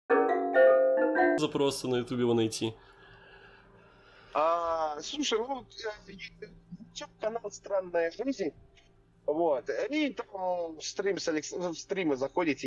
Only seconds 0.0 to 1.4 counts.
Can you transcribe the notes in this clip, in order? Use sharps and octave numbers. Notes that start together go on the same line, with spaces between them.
C#4 E4 G#4 A#4 B4 D5
F#4 F5
C5 E5 G5
A4
D#4 B4
D4 F4 E5 F#5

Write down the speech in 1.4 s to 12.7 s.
запросам на ютубе его найти? А, слушай, ну, YouTube-канал «Странная жизнь». Вот. И там стрим с Алекс... в стримы заходите,